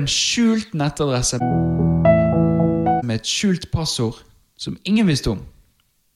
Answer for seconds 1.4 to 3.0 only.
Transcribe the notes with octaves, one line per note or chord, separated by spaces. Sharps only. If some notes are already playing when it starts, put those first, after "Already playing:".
Already playing: B2 E3 F#5
E2
E2
A2 E5
E3
E3
F#5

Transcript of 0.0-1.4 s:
en skjult nettadresse